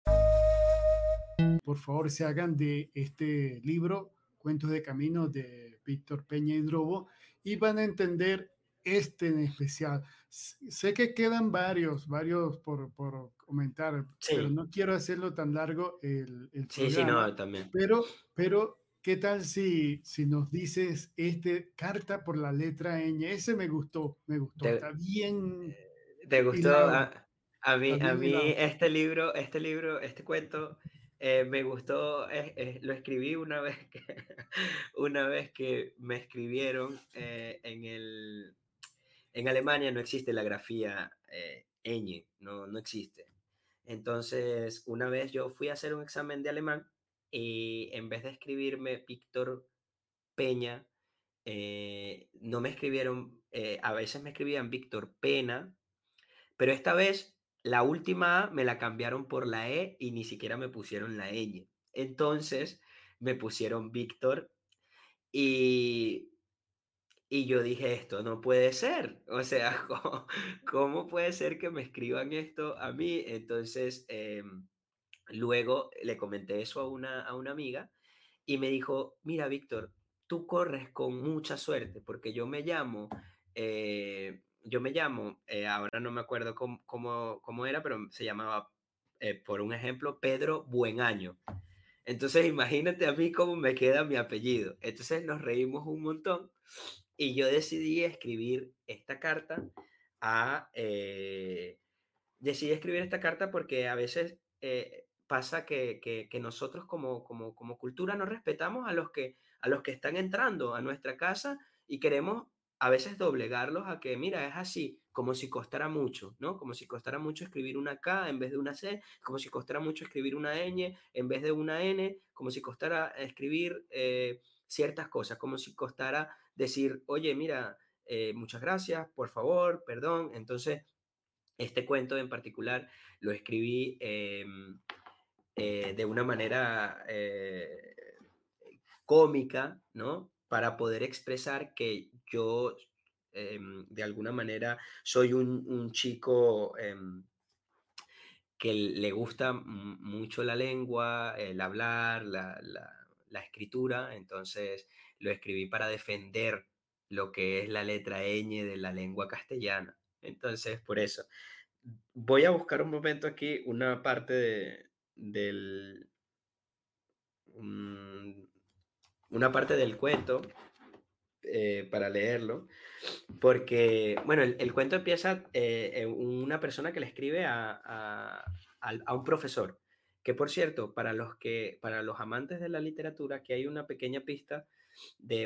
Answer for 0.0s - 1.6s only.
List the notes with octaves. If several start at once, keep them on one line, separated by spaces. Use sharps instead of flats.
G#1 D#5
E3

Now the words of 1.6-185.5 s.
por favor se hagan de este libro, Cuentos de Camino de Víctor Peña y Drobo, y van a entender este en especial. Sé que quedan varios, varios por, por comentar, pero no quiero hacerlo tan largo el, el Sí, sí, no, también. Pero, pero ¿qué tal si, si nos dices este carta por la letra ñ? Ese me gustó, me gustó. Está bien. ¿Te gustó? Ah, a mí, a mí este libro, este libro, este cuento eh, me gustó, lo escribí una vez que, una vez que me escribieron eh, en el... En Alemania no existe la grafía eh, ñ, no, no existe. Entonces, una vez yo fui a hacer un examen de alemán y en vez de escribirme Víctor Peña, no me escribieron, a veces me escribían Víctor Pena, pero esta vez la última A me la cambiaron por la E y ni siquiera me pusieron la ñ. Entonces me pusieron Víctor y, y yo dije, esto no puede ser. O sea, ¿cómo, puede ser que me escriban esto a mí? Entonces, em, luego le comenté eso a una, a una amiga y me dijo, mira, Víctor, tú corres con mucha suerte porque yo me llamo... Eh, yo me llamo, eh, ahora no me acuerdo cómo, cómo, era, pero se llamaba, eh, por un ejemplo, Pedro Buenaño. Entonces imagínate a mí cómo me queda mi apellido. Entonces nos reímos un montón y yo decidí escribir esta carta a... Eh, decidí escribir esta carta porque a veces pasa que, que, nosotros como, como, como cultura no respetamos a los, que, a los que están entrando a nuestra casa y queremos a veces doblegarlos a que, mira, es así, como si costara mucho, ¿no? Como si costara mucho escribir una K en vez de una C, como si costara mucho escribir una ñ en vez de una N, como si costara escribir eh, ciertas cosas, como si costara decir, oye, mira, eh, muchas gracias, por favor, perdón. Entonces, este cuento en particular lo escribí em, eh, de una manera cómica, ¿no? Para poder expresar que yo, em, de alguna manera, soy un, chico em, que le gusta mucho la lengua, el hablar, la, escritura, entonces lo escribí para defender lo que es la letra ñ de la lengua castellana. Entonces, por eso. Voy a buscar un momento aquí una parte de, del... una parte del cuento eh, para leerlo, porque, bueno, el, cuento empieza eh, en una persona que le escribe a, a, un profesor, que por cierto, para los, que, para los amantes de la literatura, que hay una pequeña pista de